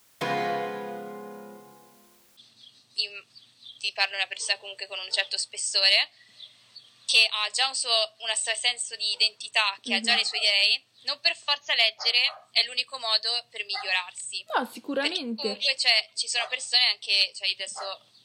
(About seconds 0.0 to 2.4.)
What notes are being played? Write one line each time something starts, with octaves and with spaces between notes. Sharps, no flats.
C#3 F3 G#3 B3 F4 B4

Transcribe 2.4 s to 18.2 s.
in, ti parlo di una persona comunque con un certo spessore, che ha già un suo un senso di identità, che mm-hmm. ha già le sue idee, non per forza leggere è l'unico modo per migliorarsi. No, sicuramente. Perché comunque cioè, ci sono persone anche, cioè adesso